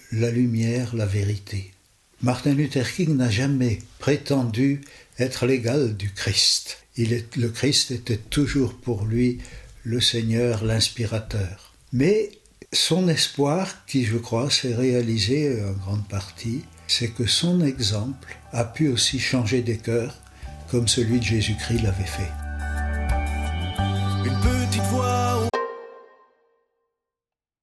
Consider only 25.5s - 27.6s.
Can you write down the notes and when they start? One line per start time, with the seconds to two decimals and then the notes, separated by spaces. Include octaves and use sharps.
25.54 A#4 C5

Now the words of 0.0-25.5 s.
la lumière, la vérité. Martin Luther King n'a jamais prétendu être l'égal du Christ. Le Christ était toujours pour lui le Seigneur, l'inspirateur. Mais son espoir, qui je crois s'est réalisé en grande partie, c'est que son exemple a pu aussi changer des cœurs, comme celui de Jésus-Christ l'avait fait. Une petite voix au